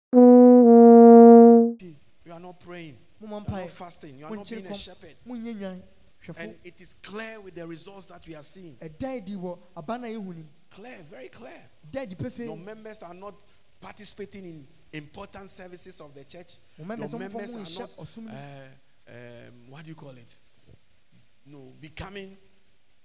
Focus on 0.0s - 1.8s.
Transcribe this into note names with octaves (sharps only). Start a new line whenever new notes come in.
B3
A#3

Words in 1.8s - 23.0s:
You are not praying. You are not fasting. You are not being a shepherd. And it is clear with the results that we are seeing. ɛda adi wɔ aba no a yɛhu nim Clear, very clear. Your members are not participating in important services of the church. Your members, some members form are not, shep- or some- uh, um, what do you call it? No, becoming